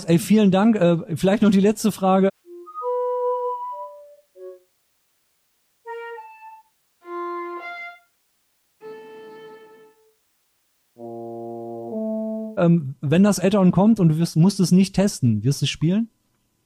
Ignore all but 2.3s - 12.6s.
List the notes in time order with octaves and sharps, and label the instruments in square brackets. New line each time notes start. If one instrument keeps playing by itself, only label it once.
[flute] F4
D#6
[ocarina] B4 [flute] B5
[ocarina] D5
[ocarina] F#4 [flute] C#5
[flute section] A#4
A5
[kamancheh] F4
F5
[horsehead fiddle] A4
[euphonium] A#2
A3